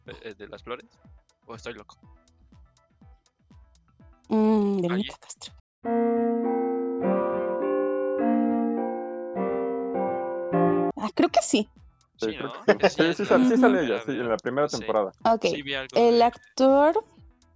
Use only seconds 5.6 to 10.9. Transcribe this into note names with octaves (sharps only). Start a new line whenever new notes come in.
A#3 C4 A#4 F5
C4 F4 A#4 G5
G3 A#3 F4 C5 F5
D4 G4 C5
A#3 D4 A#4 F5
F4 C5 G5
G3 C4 G4 A#4 F5
G3 F4 C5 G5
F3 D4 G4 D5 F5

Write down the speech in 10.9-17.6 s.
Ah, creo que sí. Sí, Sí, sale, sí sale ella, sí, vez. en la primera Sí. temporada. Ok. El actor